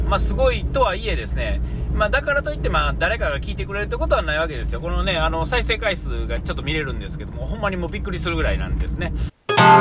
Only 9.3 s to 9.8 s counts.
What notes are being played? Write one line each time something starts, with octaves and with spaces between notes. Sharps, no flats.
G#4
C3 F3 G#3 A4